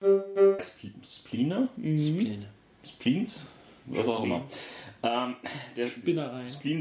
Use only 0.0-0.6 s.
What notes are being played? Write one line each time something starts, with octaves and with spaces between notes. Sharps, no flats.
G3
G3